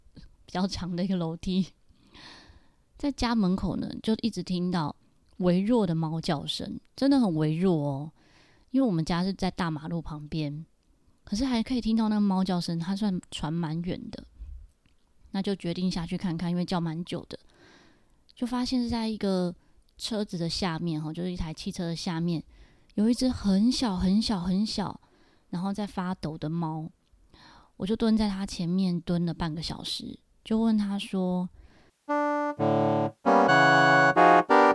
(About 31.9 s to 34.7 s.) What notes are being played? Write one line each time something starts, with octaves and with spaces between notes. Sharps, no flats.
D4
A2 D3
G3 A#3 B3 C#4
C#3 E3 C#5 F#5 F#6
F3 D#4 F4 F#4 G#4
B3 D4 G4 A#4 D5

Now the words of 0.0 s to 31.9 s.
比较长的一个楼梯。在家门口呢，就一直听到微弱的猫叫声，真的很微弱哦。因为我们家是在大马路旁边，可是还可以听到那个猫叫声，它算传蛮远的。那就决定下去看看，因为叫蛮久的，就发现是在一个车子的下面，哈，就是一台汽车的下面，有一只很小很小很小，然后在发抖的猫。我就蹲在它前面蹲了半个小时，就问他说